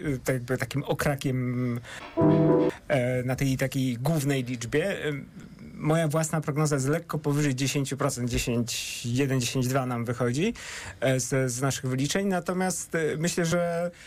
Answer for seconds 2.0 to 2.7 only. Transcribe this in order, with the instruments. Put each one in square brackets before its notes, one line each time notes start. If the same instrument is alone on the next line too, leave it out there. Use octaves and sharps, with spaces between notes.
[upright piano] D#3 G3 B3 E4
F#3 B3 D4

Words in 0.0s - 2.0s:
tak takim okrakiem